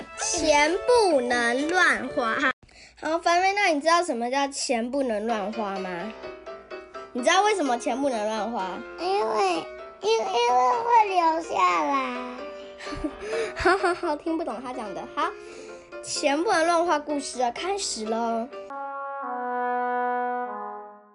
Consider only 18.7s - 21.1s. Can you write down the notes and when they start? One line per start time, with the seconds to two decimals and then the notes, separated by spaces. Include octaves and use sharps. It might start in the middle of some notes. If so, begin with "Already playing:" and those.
Already playing: C#4
19.24 B3
20.47 G#3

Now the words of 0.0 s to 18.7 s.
《钱不能乱花》。好，凡妹，那你知道什么叫钱不能乱花吗？你知道为什么钱不能乱花？因为因因为会留下来。哈哈哈，听不懂他讲的。好，全部的乱画故事要开始喽。